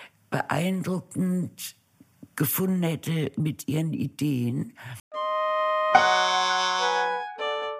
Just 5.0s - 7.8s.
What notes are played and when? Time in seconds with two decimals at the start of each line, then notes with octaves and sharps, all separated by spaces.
5.14 D#5 C6
5.95 F#3 F#5 F#6
6.80 B4 G#5
7.38 A4 D5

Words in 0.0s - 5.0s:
beeindruckend gefunden hätte mit ihren Ideen,